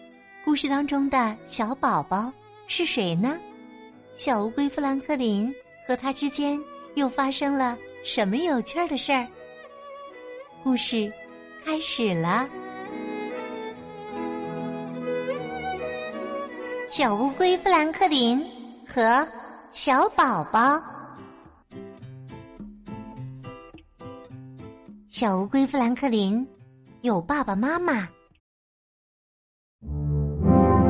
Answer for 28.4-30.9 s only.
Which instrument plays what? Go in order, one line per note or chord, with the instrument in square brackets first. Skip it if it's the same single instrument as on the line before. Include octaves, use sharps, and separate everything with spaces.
[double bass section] D2
E2 G#2 F3 G3 C4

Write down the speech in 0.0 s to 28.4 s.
故事当中的小宝宝是谁呢？小乌龟富兰克林和他之间又发生了什么有趣的事儿？故事开始了。小乌龟富兰克林和小宝宝，小乌龟富兰克林。有爸爸妈妈、